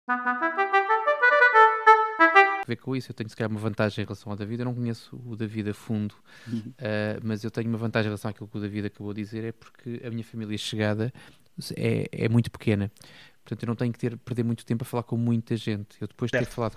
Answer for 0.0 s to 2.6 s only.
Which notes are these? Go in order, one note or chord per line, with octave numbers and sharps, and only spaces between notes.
B3
B3
E4
G4
G4
A4
D5
B4
D5
B4
A4
A4
E4
G4